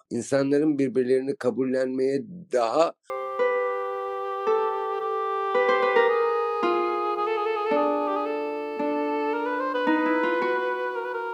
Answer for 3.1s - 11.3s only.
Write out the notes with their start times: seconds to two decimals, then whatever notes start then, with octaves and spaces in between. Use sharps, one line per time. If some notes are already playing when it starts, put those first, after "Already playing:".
Already playing: G4 C5
3.39 B4
4.47 A4
5.01 G4
5.54 B4
5.68 C5
5.82 B4
5.96 A#4
6.09 G#4
6.63 F4
7.16 G#4
7.27 A4
7.37 G#4
7.46 A4
7.56 G#4
7.66 A4
7.71 D4
7.76 G#4
8.08 G4
8.16 G#4
8.26 A4
8.79 D4
9.34 A#4
9.46 B4
9.60 C5
9.74 B4
9.87 D#4 B4
10.06 E4
10.23 F4
10.42 F#4
10.96 A#4
11.05 B4
11.14 A#4